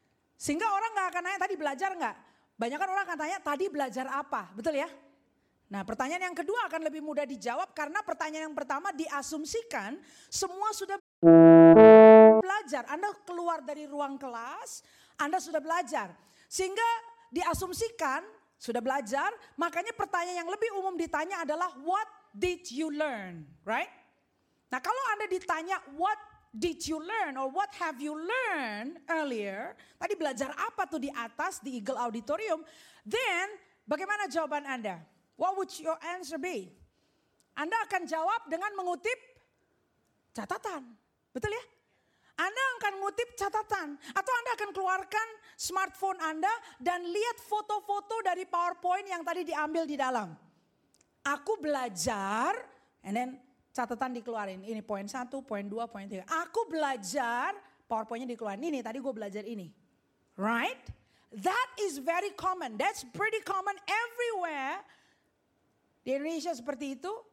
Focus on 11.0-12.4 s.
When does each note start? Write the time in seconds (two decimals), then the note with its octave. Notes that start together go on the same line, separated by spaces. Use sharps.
11.25 E3
11.76 A3